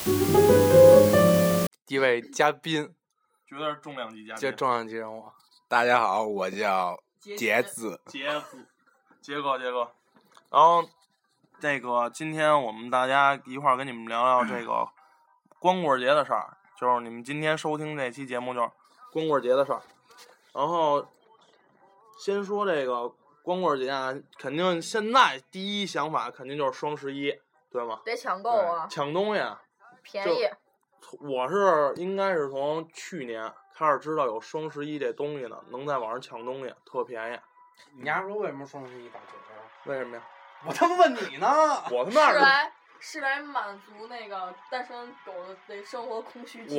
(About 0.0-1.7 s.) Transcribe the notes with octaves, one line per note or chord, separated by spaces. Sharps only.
G2 F#4
G4
E3 G3
G#4
G2 B4
E3 G3 C5
G#2 C#5
F3 D5